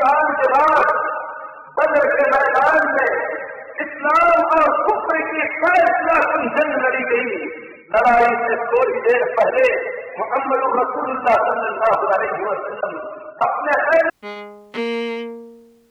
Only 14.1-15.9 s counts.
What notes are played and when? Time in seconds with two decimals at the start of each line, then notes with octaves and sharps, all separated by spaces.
14.23 G#3
14.73 A#3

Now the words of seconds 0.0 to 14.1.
साल के बाद बदर के मैदान में इस्लाम और कुफर की फैसला जंग लड़ी गई। लड़ाई से थोड़ी देर पहले मोहम्मद वसल्लम अपने